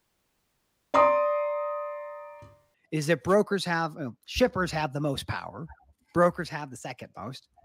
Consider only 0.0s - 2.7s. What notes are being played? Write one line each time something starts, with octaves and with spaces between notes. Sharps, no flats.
D5 A#5 C6 D6 D#6